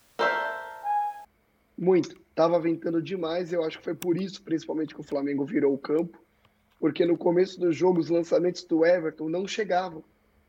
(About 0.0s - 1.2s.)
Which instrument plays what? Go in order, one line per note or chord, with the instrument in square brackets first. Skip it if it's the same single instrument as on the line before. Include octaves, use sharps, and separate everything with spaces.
[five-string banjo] A4 C5 E5 [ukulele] A#4
[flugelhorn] G#5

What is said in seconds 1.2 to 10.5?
Muito. Tava ventando demais. Eu acho que foi por isso, principalmente, que o Flamengo virou o campo. Porque no começo do jogo, os lançamentos do Everton não chegavam.